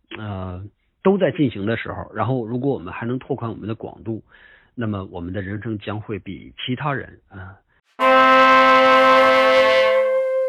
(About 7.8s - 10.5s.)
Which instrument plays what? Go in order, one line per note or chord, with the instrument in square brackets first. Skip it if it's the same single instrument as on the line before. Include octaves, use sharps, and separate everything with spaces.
[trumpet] A3 [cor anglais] C4 [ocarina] C5